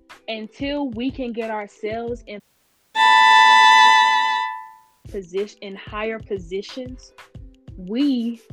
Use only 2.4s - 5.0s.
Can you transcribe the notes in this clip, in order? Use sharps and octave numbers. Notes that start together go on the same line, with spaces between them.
A5 B5